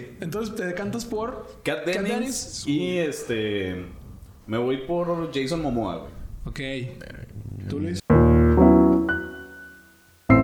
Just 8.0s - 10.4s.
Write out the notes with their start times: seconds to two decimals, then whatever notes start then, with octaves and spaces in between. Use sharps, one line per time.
8.10 D#2 A#2
8.57 F#3 B3 C#4 E4
9.09 F#6
10.29 A1 C4 E5 E6 C7